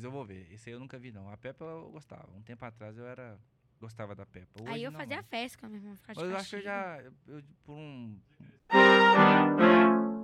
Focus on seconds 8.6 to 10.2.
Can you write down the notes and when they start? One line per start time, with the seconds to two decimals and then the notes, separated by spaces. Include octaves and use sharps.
8.74 G3 C4 A#4 A#5
9.16 D#3 G3 B3 D4
9.58 F3 A3 C#4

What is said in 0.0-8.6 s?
eu vou ver. Esse aí eu nunca vi, não. A Peppa eu gostava. Um tempo atrás eu era... Gostava da Peppa. Hoje Aí eu não fazia mais. festa com a minha irmã. Mas eu acho que eu já... eu- por um...